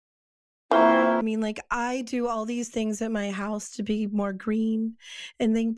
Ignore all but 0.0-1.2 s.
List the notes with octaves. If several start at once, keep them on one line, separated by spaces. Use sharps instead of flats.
E3 A#3 C4 E4 F4 C#6